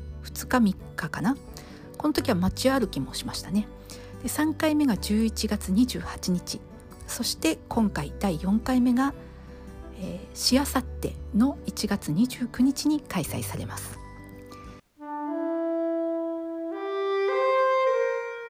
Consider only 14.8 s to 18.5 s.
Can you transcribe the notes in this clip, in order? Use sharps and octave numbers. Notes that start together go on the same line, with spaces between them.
D4
E4
G4
C5
A#4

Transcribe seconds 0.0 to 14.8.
2日3日かな。この時は街歩きもしましたね。で3回目が11月28日。そして今回第4回目が、えー、しあさっての1月29日に開催されます。